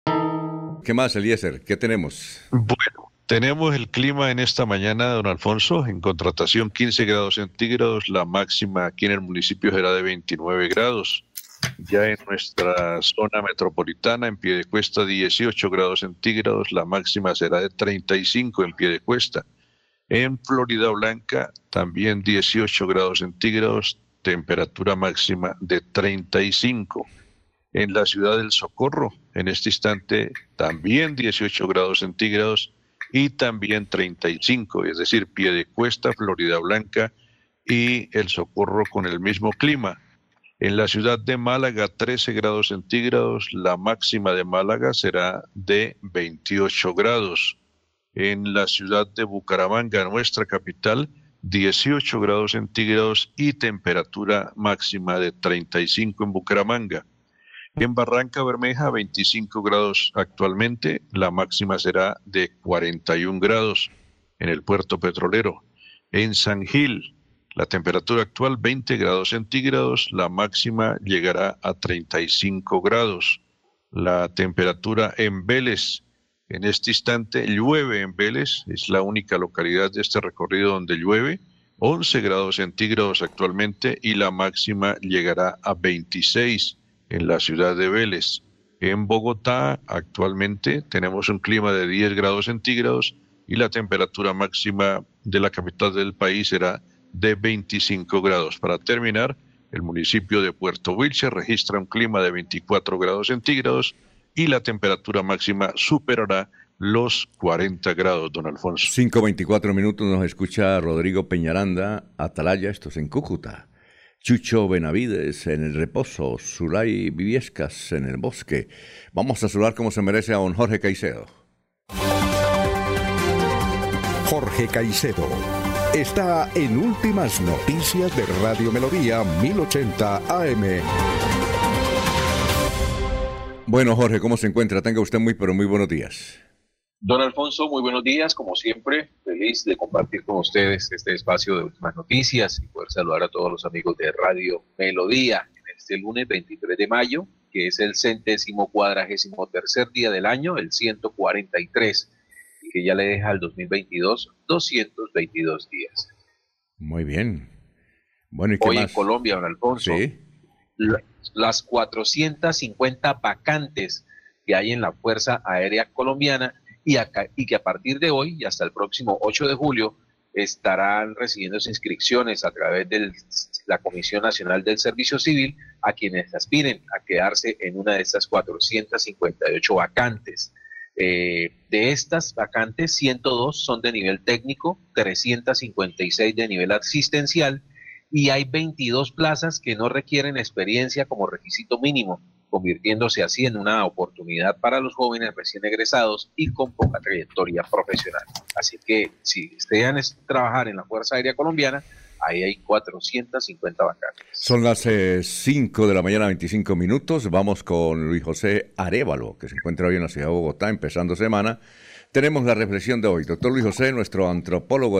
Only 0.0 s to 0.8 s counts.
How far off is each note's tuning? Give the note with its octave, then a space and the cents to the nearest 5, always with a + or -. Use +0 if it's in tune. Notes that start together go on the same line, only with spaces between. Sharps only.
E3 -45 D#4 +0 A4 +15